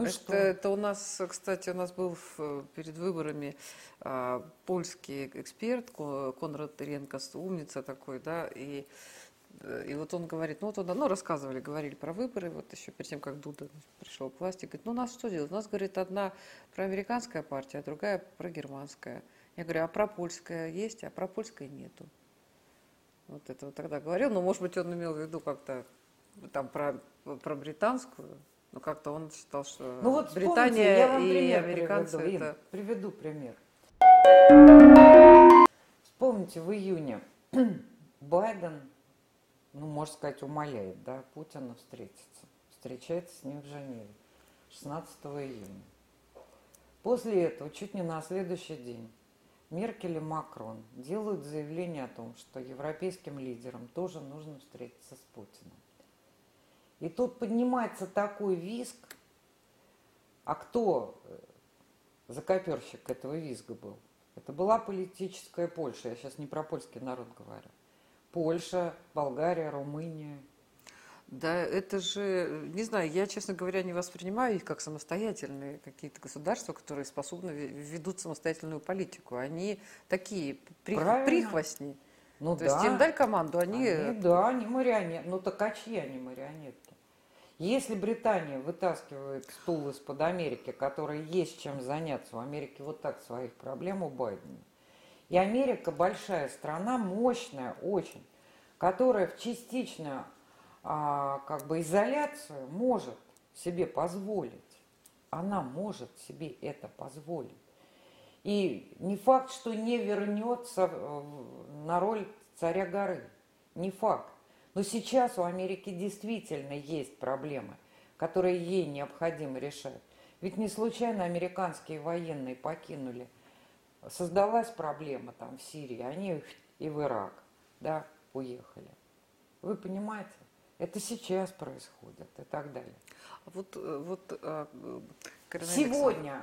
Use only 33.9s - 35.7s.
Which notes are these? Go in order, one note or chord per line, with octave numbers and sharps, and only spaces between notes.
F#5
C#5
D4
D#5
C4
A#5
F4
B5
C6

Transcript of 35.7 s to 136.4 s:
Вспомните, в июне Байден ну, можно сказать, умоляет, да, Путина встретиться. Встречается с ним в Женеве 16 июня. После этого, чуть не на следующий день, Меркель и Макрон делают заявление о том, что европейским лидерам тоже нужно встретиться с Путиным. И тут поднимается такой виск, а кто э, закоперщик этого визга был? Это была политическая Польша, я сейчас не про польский народ говорю. Польша, Болгария, Румыния. Да, это же, не знаю, я, честно говоря, не воспринимаю их как самостоятельные какие-то государства, которые способны ведут самостоятельную политику. Они такие при, прихвостни. Ну, То да. есть им дай команду, они... они... Да, они марионетки. Ну так а чьи они марионетки? Если Британия вытаскивает стул из-под Америки, который есть чем заняться, у Америки вот так своих проблем у Байдена, и Америка большая страна, мощная очень, которая в частичную а, как бы изоляцию может себе позволить. Она может себе это позволить. И не факт, что не вернется на роль царя горы. Не факт. Но сейчас у Америки действительно есть проблемы, которые ей необходимо решать. Ведь не случайно американские военные покинули. Создалась проблема там в Сирии, они и в Ирак, да, уехали. Вы понимаете? Это сейчас происходит и так далее. А вот, э, вот а, Сегодня